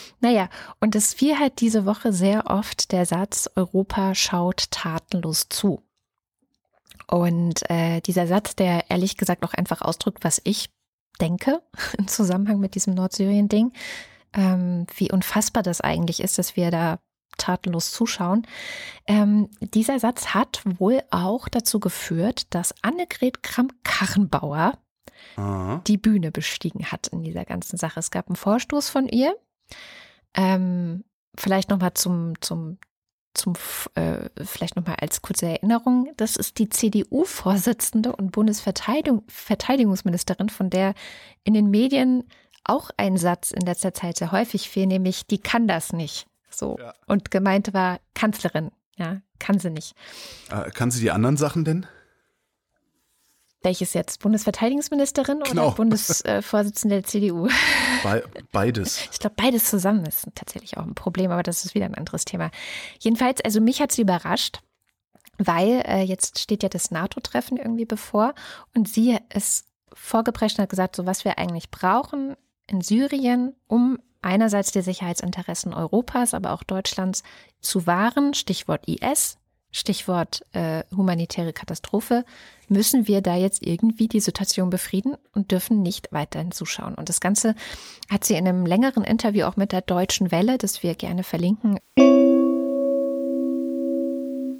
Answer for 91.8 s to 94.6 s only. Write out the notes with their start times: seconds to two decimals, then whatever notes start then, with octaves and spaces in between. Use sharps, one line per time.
91.97 C4 E4 C#5